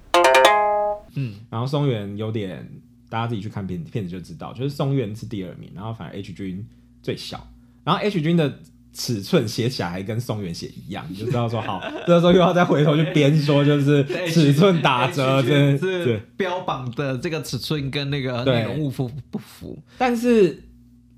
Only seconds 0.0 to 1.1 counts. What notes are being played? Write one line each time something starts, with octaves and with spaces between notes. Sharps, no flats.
F3
C3
C3
G#3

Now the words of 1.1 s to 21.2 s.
嗯，然后松原有点 大家自己去看片片子就知道，就是松原是第二名，然后反而 H 君 最小，然后 H 君的。尺寸写起来还跟松原写一样，你就知道说 好，这时候又要再回头去编说，就是尺寸打折，真是标榜的这个尺寸跟那个内容物符不符？但是